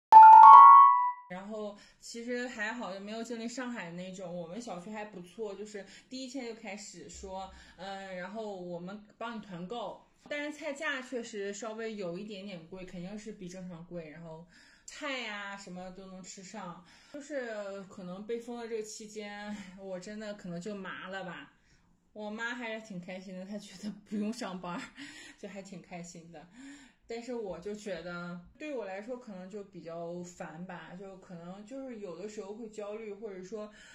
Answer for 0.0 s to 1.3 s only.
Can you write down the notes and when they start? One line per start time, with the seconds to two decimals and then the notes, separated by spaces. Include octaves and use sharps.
0.12 A5
0.23 F6
0.33 A#5
0.43 C#6
0.53 B5